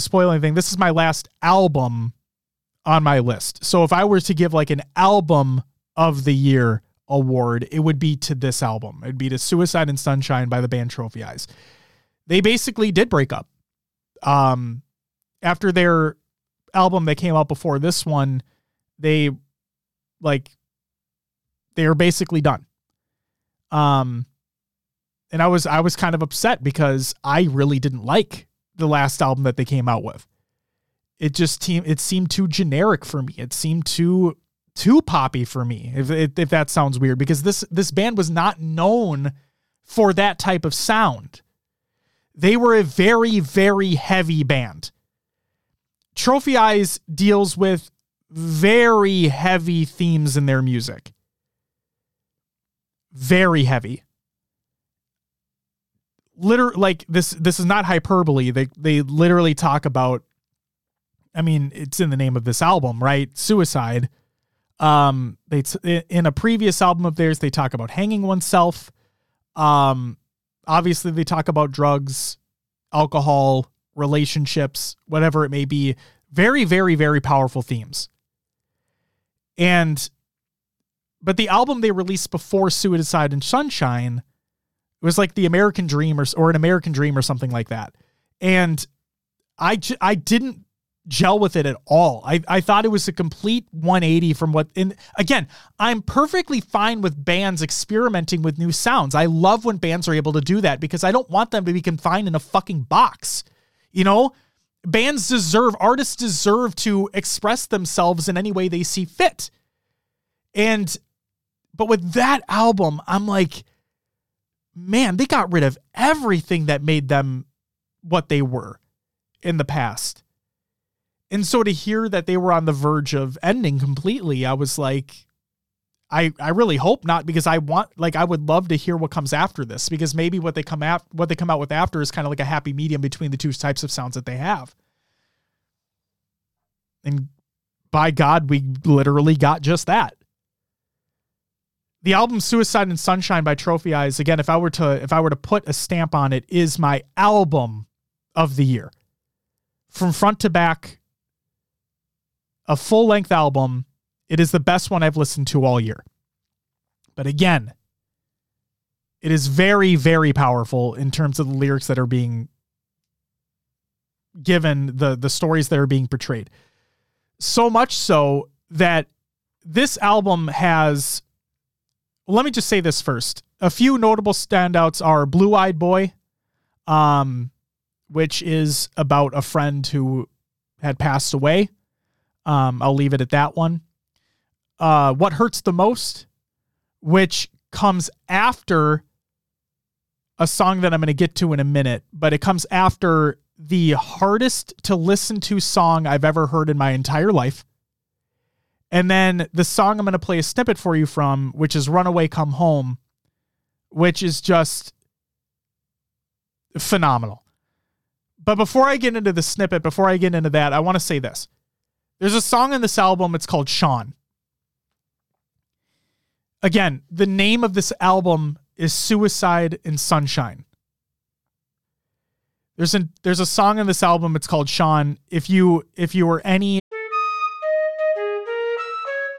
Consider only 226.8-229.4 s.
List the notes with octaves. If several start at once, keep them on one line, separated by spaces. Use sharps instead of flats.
A4
D#6
D#5
D#5
G#4
A#4
E6
C#5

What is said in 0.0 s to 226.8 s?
spoil anything, this is my last album on my list. So if I were to give like an album of the year award, it would be to this album. It'd be to Suicide and Sunshine by the band Trophy Eyes. They basically did break up. Um, after their album that came out before this one, they like they were basically done. Um, and I was I was kind of upset because I really didn't like the last album that they came out with. It just seemed it seemed too generic for me. It seemed too too poppy for me. If if, if that sounds weird, because this this band was not known for that type of sound. They were a very very heavy band. Trophy Eyes deals with very heavy themes in their music. Very heavy. Liter like this this is not hyperbole. They they literally talk about I mean, it's in the name of this album, right? Suicide. Um they in a previous album of theirs they talk about hanging oneself. Um obviously they talk about drugs, alcohol, relationships, whatever it may be. Very very very powerful themes. And but the album they released before Suicide and Sunshine it was like the American Dream or or an American Dream or something like that. And I, I didn't gel with it at all. I I thought it was a complete 180 from what and again, I'm perfectly fine with bands experimenting with new sounds. I love when bands are able to do that because I don't want them to be confined in a fucking box. You know, bands deserve artists deserve to express themselves in any way they see fit. And but with that album, I'm like man, they got rid of everything that made them what they were in the past. And so to hear that they were on the verge of ending completely, I was like, I, I really hope not because I want like I would love to hear what comes after this because maybe what they come out what they come out with after is kind of like a happy medium between the two types of sounds that they have. And by God, we literally got just that the album Suicide and Sunshine by Trophy Eyes, again, if I were to if I were to put a stamp on it, is my album of the year. From front to back, a full-length album. It is the best one I've listened to all year. But again, it is very, very powerful in terms of the lyrics that are being given, the the stories that are being portrayed. So much so that this album has let me just say this first. A few notable standouts are Blue Eyed Boy, um, which is about a friend who had passed away. Um, I'll leave it at that one. Uh, what Hurts the Most, which comes after a song that I'm going to get to in a minute, but it comes after the hardest to listen to song I've ever heard in my entire life. And then the song I'm going to play a snippet for you from, which is Runaway Come Home, which is just phenomenal. But before I get into the snippet, before I get into that, I want to say this. There's a song in this album, it's called Sean. Again, the name of this album is Suicide and Sunshine. There's a there's a song in this album. It's called Sean. If you if you are any